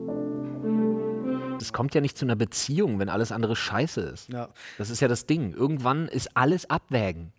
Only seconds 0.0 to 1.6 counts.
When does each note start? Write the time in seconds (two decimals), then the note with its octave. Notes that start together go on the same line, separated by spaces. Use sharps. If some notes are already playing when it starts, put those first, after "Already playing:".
Already playing: C3 F3 A3
0.08 D4
0.32 C3
0.55 D4
0.62 A3
0.78 G3
0.93 A3
1.00 F4
1.23 C3 C4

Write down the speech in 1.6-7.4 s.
Es kommt ja nicht zu einer Beziehung, wenn alles andere scheiße ist. ja, Das ist ja das Ding. Irgendwann ist alles Abwägen.